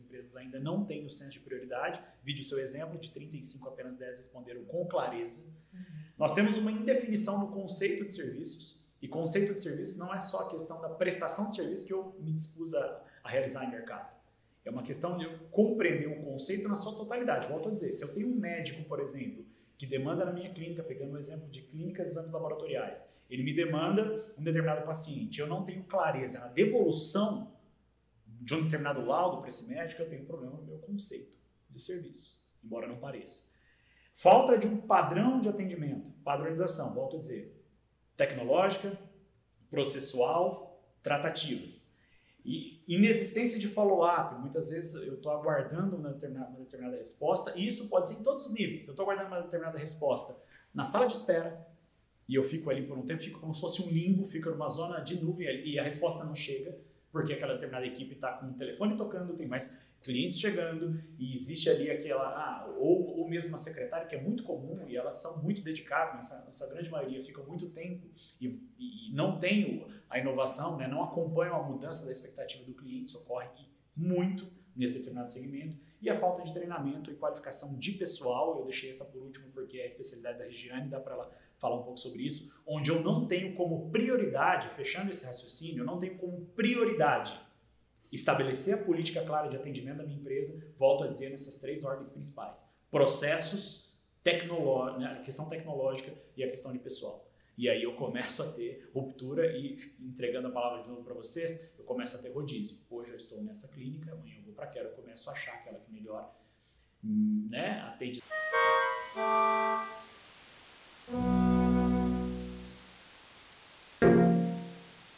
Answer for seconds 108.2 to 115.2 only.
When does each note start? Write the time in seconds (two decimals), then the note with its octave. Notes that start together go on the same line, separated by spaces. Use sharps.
108.31 D#5
108.53 A#4 C5 D#5 C#6
108.80 B5
109.16 A3 G4 D6
111.12 B1 B3
114.02 C#3 F3 G3 A#3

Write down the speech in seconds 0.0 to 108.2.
empresas ainda não tem o senso de prioridade. Vide o seu exemplo, de 35, apenas 10 responderam com clareza. Uhum. Nós temos uma indefinição no conceito de serviços, e conceito de serviços não é só a questão da prestação de serviço que eu me dispus a, a realizar em mercado. É uma questão de eu compreender o conceito na sua totalidade. Volto a dizer, se eu tenho um médico, por exemplo, que demanda na minha clínica, pegando o exemplo de clínicas e exames laboratoriais, ele me demanda um determinado paciente, eu não tenho clareza na devolução de um determinado laudo para esse médico, eu tenho um problema no meu conceito de serviço, embora não pareça. Falta de um padrão de atendimento, padronização, volto a dizer, tecnológica, processual, tratativas. E inexistência de follow-up, muitas vezes eu estou aguardando uma determinada, uma determinada, resposta, e isso pode ser em todos os níveis. Eu estou aguardando uma determinada resposta na sala de espera, e eu fico ali por um tempo, fico como se fosse um limbo, fico numa zona de nuvem e a resposta não chega, porque aquela determinada equipe está com o telefone tocando, tem mais clientes chegando e existe ali aquela, ah, ou, ou mesmo uma secretária que é muito comum e elas são muito dedicadas, nessa, nessa grande maioria ficam muito tempo e, e, não tem a inovação, né, não acompanham a mudança da expectativa do cliente, isso ocorre muito nesse determinado segmento, e a falta de treinamento e qualificação de pessoal, eu deixei essa por último porque é a especialidade da Regiane, dá para ela falar um pouco sobre isso, onde eu não tenho como prioridade, fechando esse raciocínio, eu não tenho como prioridade estabelecer a política clara de atendimento da minha empresa, volto a dizer nessas três ordens principais: processos, tecnológica, né, a questão tecnológica e a questão de pessoal. E aí eu começo a ter ruptura e entregando a palavra de novo para vocês, eu começo a ter rodízio. Hoje eu estou nessa clínica, amanhã eu vou para aquela, eu começo a achar aquela que melhor né, atende